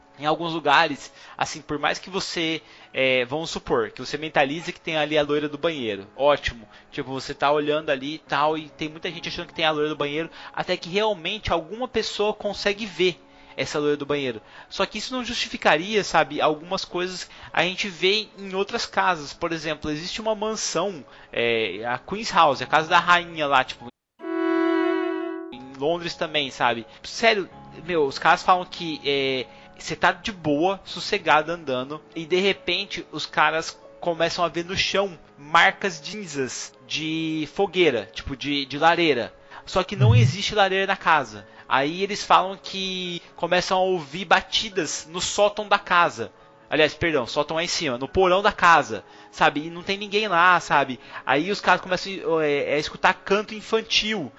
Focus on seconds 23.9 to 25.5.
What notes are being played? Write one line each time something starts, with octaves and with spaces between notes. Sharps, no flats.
E4 F#4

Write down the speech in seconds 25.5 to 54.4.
em Londres também, sabe? Sério, meu, os caras falam que é, você tá de boa, sossegado andando, e de repente os caras começam a ver no chão marcas cinzas de fogueira, tipo de, de lareira. Só que não existe lareira na casa. Aí eles falam que começam a ouvir batidas no sótão da casa. Aliás, perdão, sótão é em cima, no porão da casa, sabe? E não tem ninguém lá, sabe? Aí os caras começam é, a escutar canto infantil.